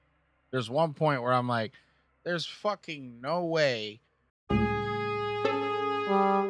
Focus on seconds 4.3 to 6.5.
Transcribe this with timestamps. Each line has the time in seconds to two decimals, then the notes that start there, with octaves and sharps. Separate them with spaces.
4.50 C#2 A2 G3 G#4
5.44 C#4 A4
6.09 G3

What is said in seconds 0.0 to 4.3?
there's one point where I'm like, there's fucking no way